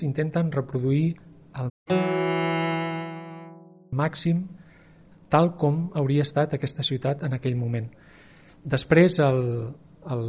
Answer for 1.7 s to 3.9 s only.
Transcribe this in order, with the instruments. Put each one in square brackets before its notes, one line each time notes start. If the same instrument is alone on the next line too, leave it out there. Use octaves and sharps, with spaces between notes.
[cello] E3 [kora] F#3